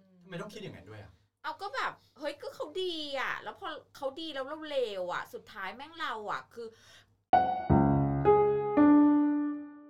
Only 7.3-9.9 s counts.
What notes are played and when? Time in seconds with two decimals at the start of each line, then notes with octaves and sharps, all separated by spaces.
7.33 F#5
7.70 C#2
8.25 G#4
8.77 D4